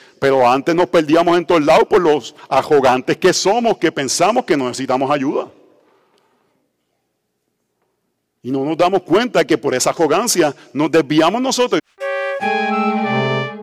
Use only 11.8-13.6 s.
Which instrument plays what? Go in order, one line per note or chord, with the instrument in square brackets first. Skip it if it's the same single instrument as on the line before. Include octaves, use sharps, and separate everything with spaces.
[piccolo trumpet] G4 [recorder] C#5
[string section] G#3 A3 G#4 [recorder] G5 [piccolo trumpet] G#5
[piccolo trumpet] E6
[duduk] C3 [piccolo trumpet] D5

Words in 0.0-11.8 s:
pero antes nos perdíamos en todos lados por los arrogantes que somos, que pensamos que necesitamos ayuda. Y no nos damos cuenta que por esa arrogancia nos desviamos nosotros.